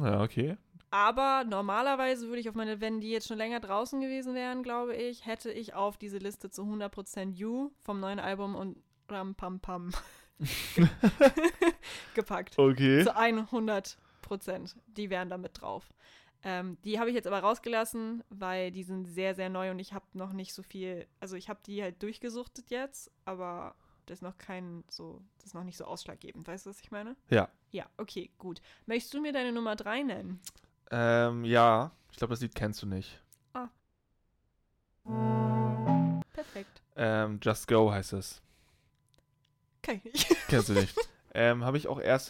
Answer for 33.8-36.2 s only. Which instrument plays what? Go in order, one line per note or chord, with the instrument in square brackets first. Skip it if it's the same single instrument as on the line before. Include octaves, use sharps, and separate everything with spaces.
[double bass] B2 A3
[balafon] E3 C4 G#5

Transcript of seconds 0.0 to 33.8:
ja, okay. Aber normalerweise würde ich auf meine, wenn die jetzt schon länger draußen gewesen wären, glaube ich, hätte ich auf diese Liste zu 100% You vom neuen Album und Ram Pam Pam gepackt. Okay. Zu 100%. Die wären da mit drauf. Ähm, die habe ich jetzt aber rausgelassen, weil die sind sehr, sehr neu und ich habe noch nicht so viel, also ich habe die halt durchgesuchtet jetzt, aber das ist noch kein so, das ist noch nicht so ausschlaggebend. Weißt du, was ich meine? Ja. Ja, okay, gut. Möchtest du mir deine Nummer 3 nennen? Ähm, ja. Ich glaube, das Lied kennst du nicht. Ah,